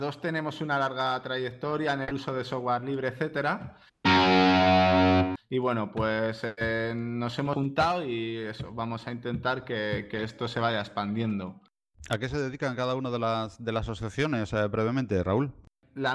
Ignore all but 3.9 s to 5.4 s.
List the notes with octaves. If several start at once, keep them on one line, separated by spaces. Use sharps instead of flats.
F#2 A#4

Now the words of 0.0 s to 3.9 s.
dos tenemos una larga trayectoria en el uso de software libre, etcétera.